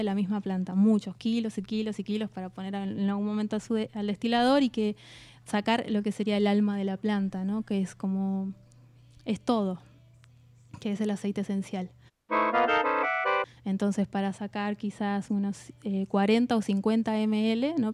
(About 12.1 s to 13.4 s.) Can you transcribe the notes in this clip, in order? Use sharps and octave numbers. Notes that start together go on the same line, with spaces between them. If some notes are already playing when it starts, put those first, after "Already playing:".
A3 D#4 E4 B4 C5 C#6
A#3 B3 F4 B4 D#5 F5
D#4 A4 A#4 F5 A5 G6
C#4 D#4 A4 B4 C5
E5 F#5 D6
G4 B4 C5 D5 F#6